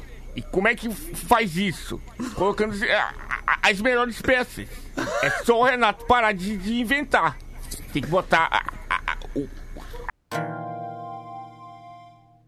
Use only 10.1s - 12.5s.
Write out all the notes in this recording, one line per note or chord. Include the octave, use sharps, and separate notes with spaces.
A#2 D#3 E3 F5 G5 C6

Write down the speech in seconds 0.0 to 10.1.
E como é que faz isso? Colocando as- melhores peças. É só o Renato parar de, de inventar. Tem que botar a- a- a- o-